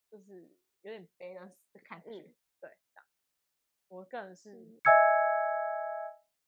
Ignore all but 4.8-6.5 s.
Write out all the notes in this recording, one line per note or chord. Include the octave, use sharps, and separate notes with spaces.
D#5 E5 G#5 E6 G#6 C#7